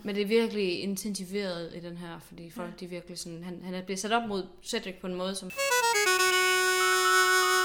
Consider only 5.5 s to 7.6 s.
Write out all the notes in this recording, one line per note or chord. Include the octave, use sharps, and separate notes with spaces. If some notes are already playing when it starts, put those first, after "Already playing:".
Already playing: E7
C#5
B4
A#4
G#4 C#7
F#4 D#7
F#4 E7
F#4 F#7
E7
F#6
E6
F#6
E6
D#6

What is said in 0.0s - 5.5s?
Men det er virkelig intensiveret i den her, fordi folk ja. de virkelig sådan, han, han er blevet sat op mod Cedric på en måde, som